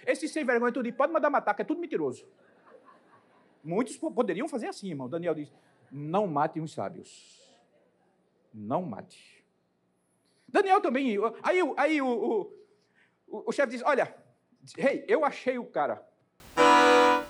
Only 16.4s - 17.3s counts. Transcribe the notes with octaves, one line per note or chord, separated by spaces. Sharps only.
E3 B3 D4 A#4 B4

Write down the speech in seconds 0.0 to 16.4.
Esse sem vergonha tudo, pode mandar matar, que é tudo mentiroso. Muitos poderiam fazer assim, irmão. Daniel diz: não mate os sábios. Não mate. Daniel também. Aí, aí o, o, o, o chefe diz: Olha, rei, hey, eu achei o cara.